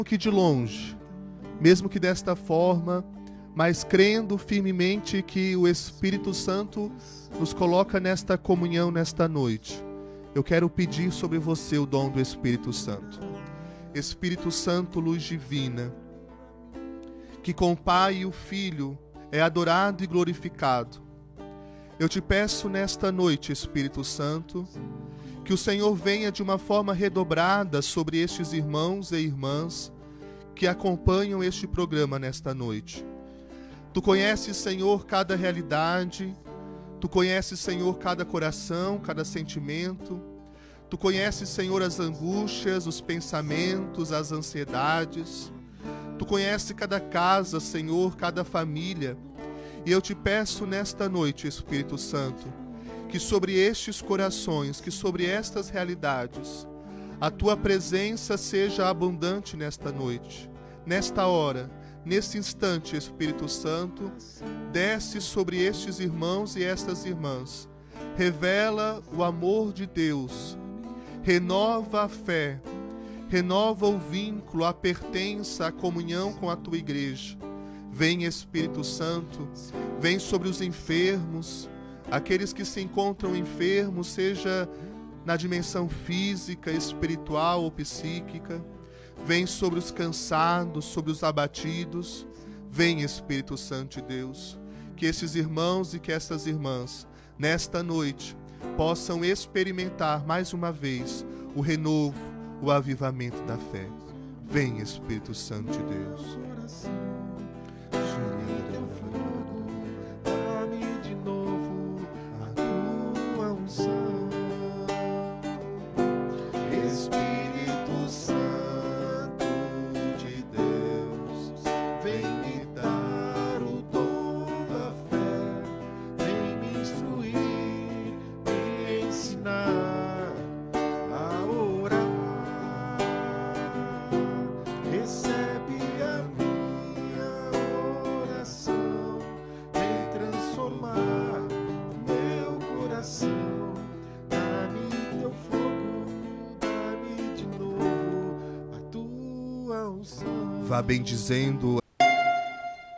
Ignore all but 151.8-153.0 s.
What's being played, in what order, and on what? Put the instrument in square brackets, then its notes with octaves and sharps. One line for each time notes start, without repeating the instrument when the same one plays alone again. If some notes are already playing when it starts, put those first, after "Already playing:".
[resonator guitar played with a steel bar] F5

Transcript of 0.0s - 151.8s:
que de longe, mesmo que desta forma, mas crendo firmemente que o Espírito Santo nos coloca nesta comunhão nesta noite. Eu quero pedir sobre você o dom do Espírito Santo. Espírito Santo, luz divina, que com o Pai e o Filho é adorado e glorificado. Eu te peço nesta noite, Espírito Santo, que o Senhor venha de uma forma redobrada sobre estes irmãos e irmãs que acompanham este programa nesta noite. Tu conheces, Senhor, cada realidade, tu conheces, Senhor, cada coração, cada sentimento. Tu conheces, Senhor, as angústias, os pensamentos, as ansiedades. Tu conheces cada casa, Senhor, cada família. E eu te peço nesta noite, Espírito Santo, que sobre estes corações, que sobre estas realidades, a tua presença seja abundante nesta noite, nesta hora, neste instante, Espírito Santo, desce sobre estes irmãos e estas irmãs, revela o amor de Deus, renova a fé, renova o vínculo, a pertença, a comunhão com a tua igreja. Vem, Espírito Santo, vem sobre os enfermos, aqueles que se encontram enfermos, seja na dimensão física, espiritual ou psíquica. Vem sobre os cansados, sobre os abatidos. Vem, Espírito Santo de Deus, que esses irmãos e que essas irmãs, nesta noite, possam experimentar mais uma vez o renovo, o avivamento da fé. Vem, Espírito Santo de Deus. Bendizendo